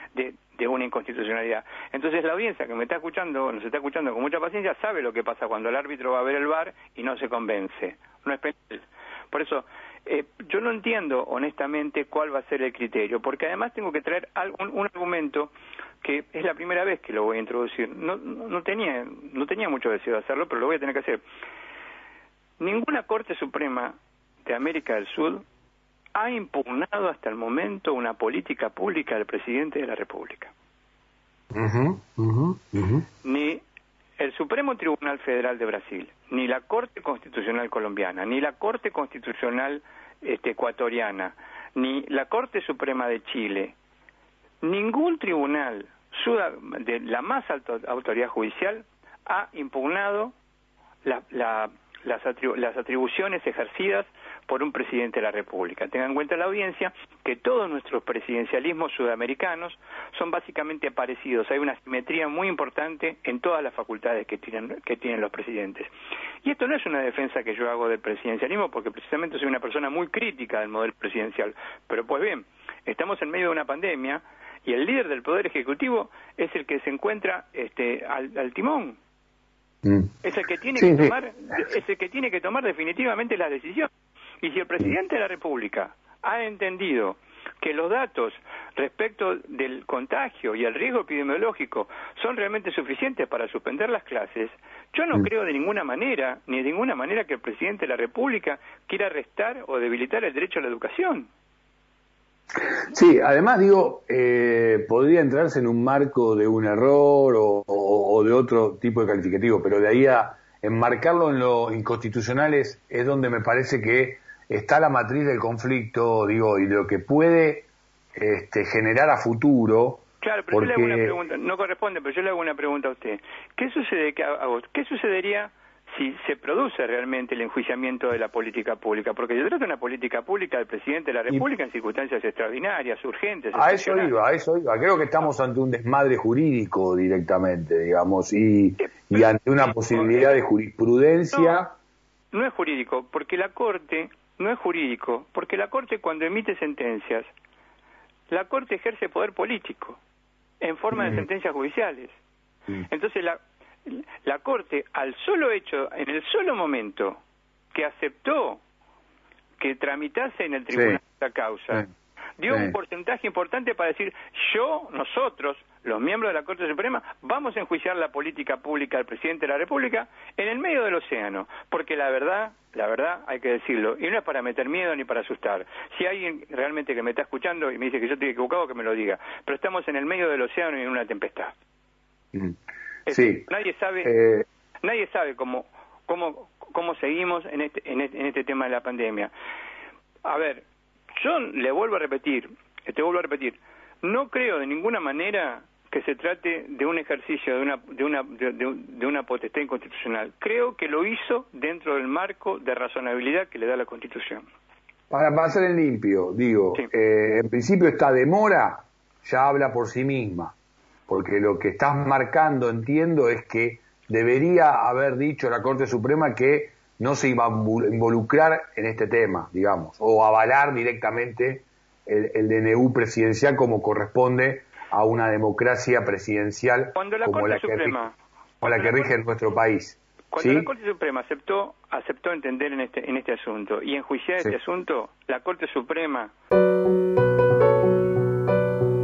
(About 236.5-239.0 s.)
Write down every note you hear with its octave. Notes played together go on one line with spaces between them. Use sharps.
F#3 B4 D5
F#3
B2 B4
B4
B2
A4 C#5
F#3
B2
F#3 B4 D5
B2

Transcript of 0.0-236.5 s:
de, una inconstitucionalidad. Entonces la audiencia que me está escuchando, nos está escuchando con mucha paciencia, sabe lo que pasa cuando el árbitro va a ver el VAR y no se convence. No es penal. Por eso, eh, yo no entiendo honestamente cuál va a ser el criterio, porque además tengo que traer algún, un argumento que es la primera vez que lo voy a introducir. No, no, tenía, no tenía mucho deseo de hacerlo, pero lo voy a tener que hacer. Ninguna Corte Suprema de América del Sur ha impugnado hasta el momento una política pública del presidente de la República. Ni el Supremo Tribunal Federal de Brasil, ni la Corte Constitucional Colombiana, ni la Corte Constitucional este, Ecuatoriana, ni la Corte Suprema de Chile, ningún tribunal de la más alta autoridad judicial ha impugnado las, las atribuciones ejercidas por un presidente de la República. Tengan en cuenta la audiencia que todos nuestros presidencialismos sudamericanos son básicamente parecidos. Hay una simetría muy importante en todas las facultades que tienen, que tienen los presidentes. Y esto no es una defensa que yo hago del presidencialismo, porque precisamente soy una persona muy crítica del modelo presidencial. Pero pues bien, estamos en medio de una pandemia y el líder del Poder Ejecutivo es el que se encuentra este, al, timón. Mm. Es el que tiene que tomar, es el que tiene que tomar definitivamente la decisión. Y si el presidente de la República ha entendido que los datos respecto del contagio y el riesgo epidemiológico son realmente suficientes para suspender las clases, yo no mm. creo de ninguna manera, ni de ninguna manera que el presidente de la República quiera restar o debilitar el derecho a la educación. Sí, además digo, eh, podría entrarse en un marco de un error o, de otro tipo de calificativo, pero de ahí a enmarcarlo en lo inconstitucional es donde me parece que está la matriz del conflicto, digo, y de lo que puede este, generar a futuro. Claro, pero yo le hago una pregunta, no corresponde, pero yo le hago una pregunta a usted. ¿Qué sucede ¿Qué sucedería si se produce realmente el enjuiciamiento de la política pública? Porque yo trata de una política pública del presidente de la República en circunstancias extraordinarias, urgentes. A eso iba, a eso iba. Creo que estamos ante un desmadre jurídico directamente, digamos, y, y ante una posibilidad de jurisprudencia. no es jurídico, porque la Corte no es jurídico, porque la Corte cuando emite sentencias, la Corte ejerce poder político en forma de sentencias judiciales. Entonces la, la Corte, al solo hecho, en el solo momento que aceptó que tramitase en el tribunal la causa, dio un porcentaje importante para decir yo, nosotros, los miembros de la Corte Suprema, vamos a enjuiciar la política pública del presidente de la República en el medio del océano, porque la verdad, la verdad hay que decirlo, y no es para meter miedo ni para asustar. Si hay alguien realmente que me está escuchando y me dice que yo estoy equivocado, que me lo diga, pero estamos en el medio del océano y en una tempestad. Mm. Sí. nadie sabe, eh, nadie sabe cómo, cómo, cómo seguimos en este, en este, en este tema de la pandemia. A ver, yo le vuelvo a repetir, te vuelvo a repetir, no creo de ninguna manera que se trate de un ejercicio de una, de una, de, una potestad inconstitucional. Creo que lo hizo dentro del marco de razonabilidad que le da la Constitución. Para, pasar en limpio, digo, eh, en principio esta demora ya habla por sí misma, porque lo que estás marcando, entiendo, es que debería haber dicho la Corte Suprema que no se iba a involucrar en este tema, digamos, o avalar directamente el, DNU presidencial como corresponde a una democracia presidencial como, la que, la que rige en nuestro país. Cuando la Corte Suprema aceptó, aceptó entender en este, en este asunto y enjuiciar este asunto, la Corte Suprema,